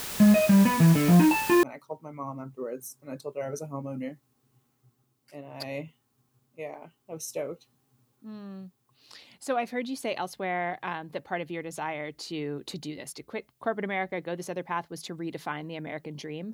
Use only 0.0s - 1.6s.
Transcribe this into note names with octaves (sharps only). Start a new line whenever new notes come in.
G#3
D#5
G3
B3
E3
D3
F3
D#4
A5
F4